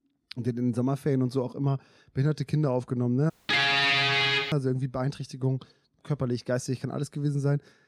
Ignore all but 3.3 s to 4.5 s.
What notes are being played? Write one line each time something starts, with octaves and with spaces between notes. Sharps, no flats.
G#4 F5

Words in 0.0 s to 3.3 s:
und die hat in den Sommerferien und so auch immer behinderte Kinder aufgenommen, ne?